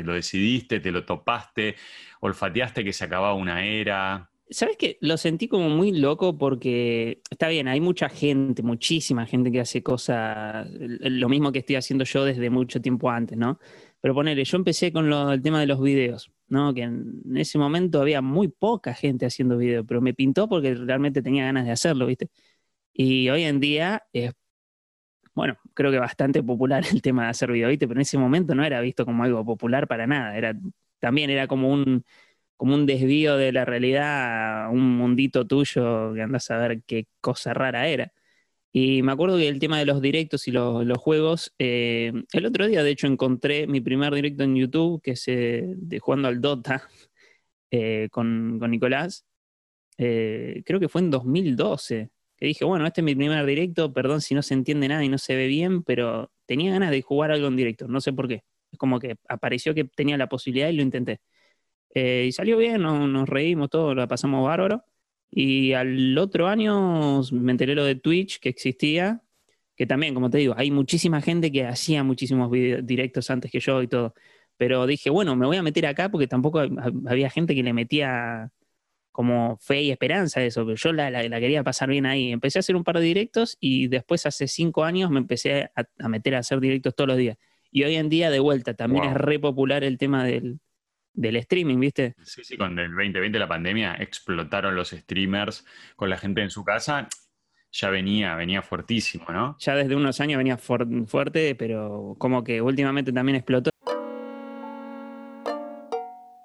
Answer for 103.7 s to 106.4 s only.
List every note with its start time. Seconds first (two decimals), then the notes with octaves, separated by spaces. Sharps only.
103.87 A#3 C#4 D#4 B4 D5 B5 D#6
104.63 A5
105.46 D4 D5 F5
105.92 A#4 F#5 G5